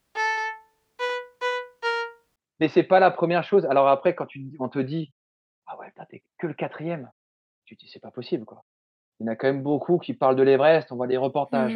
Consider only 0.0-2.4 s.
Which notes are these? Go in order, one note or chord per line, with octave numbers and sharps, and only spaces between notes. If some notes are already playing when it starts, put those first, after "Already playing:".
A4
B4
B4
A#4